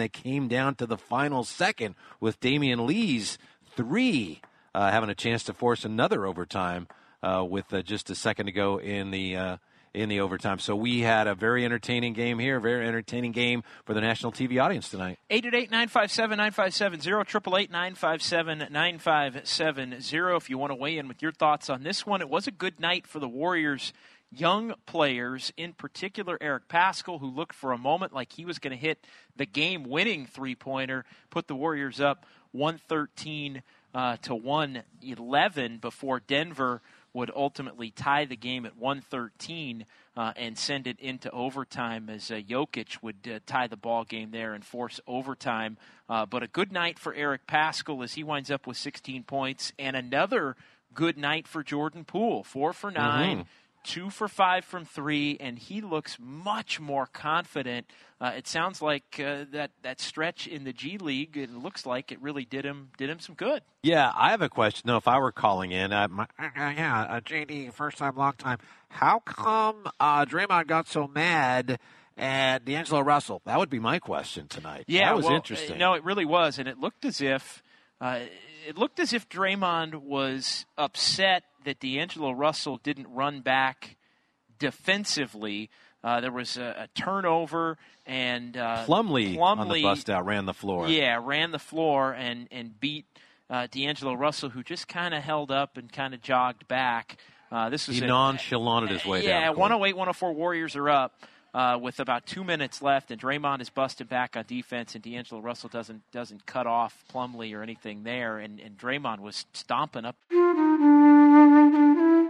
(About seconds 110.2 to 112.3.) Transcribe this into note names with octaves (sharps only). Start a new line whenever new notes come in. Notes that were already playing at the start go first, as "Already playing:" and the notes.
F4
D#4
D4
D#4
D4
F4
E4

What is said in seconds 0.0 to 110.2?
They came down to the final second with Damian Lee's three, uh, having a chance to force another overtime uh, with uh, just a second to go in the uh, in the overtime. So we had a very entertaining game here, very entertaining game for the national TV audience tonight. 888-957-9570, 888-957-9570. If you want to weigh in with your thoughts on this one, it was a good night for the Warriors young players, in particular Eric Paschall, who looked for a moment like he was going to hit the game-winning three-pointer, put the Warriors up 113 uh, to 111 before Denver– would ultimately tie the game at 113 uh, and send it into overtime as uh, Jokic would uh, tie the ball game there and force overtime. Uh, but a good night for Eric Paschall as he winds up with 16 points, and another good night for Jordan Poole, four for 9 Mm-hmm. Two for five from three, and he looks much more confident. Uh, it sounds like uh, that that stretch in the G League. It looks like it really did him did him some good. Yeah, I have a question. No, if I were calling in, uh, my, uh, yeah, uh, JD, first time, long time. How come uh, Draymond got so mad at D'Angelo Russell? That would be my question tonight. Yeah, that was well, interesting. uh, No, it really was, and it looked as if uh, it looked as if Draymond was upset that D'Angelo Russell didn't run back defensively. Uh, there was a, a turnover, and uh, Plumlee, on the Plumlee- bust out ran the floor. yeah, ran the floor and and beat uh, D'Angelo Russell, who just kind of held up and kind of jogged back. Uh, this was he a- nonchalanted his way yeah, down. court. 108, 104 Warriors are up uh, with about two minutes left, and Draymond is busted back on defense, and D'Angelo Russell doesn't doesn't cut off Plumlee or anything there, and, and Draymond was stomping up